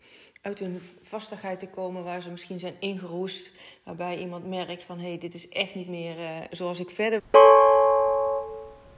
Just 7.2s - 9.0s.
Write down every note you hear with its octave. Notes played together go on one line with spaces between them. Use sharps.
A4 C#5 G#5 C6 C#6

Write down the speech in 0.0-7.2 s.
Uit hun vastigheid te komen waar ze misschien zijn ingeroest. Waarbij iemand merkt van hé, hey, dit is echt niet meer uh, zoals ik verder